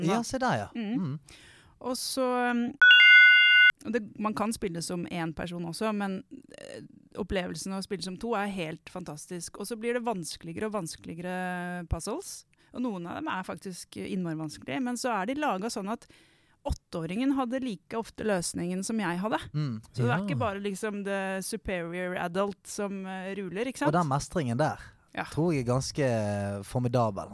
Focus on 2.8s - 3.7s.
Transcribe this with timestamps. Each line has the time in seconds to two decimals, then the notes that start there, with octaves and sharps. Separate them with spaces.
2.82 F#6
2.91 F7
3.00 C7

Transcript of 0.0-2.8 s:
Ja, se der, ja. Mm. Mm. Og så um,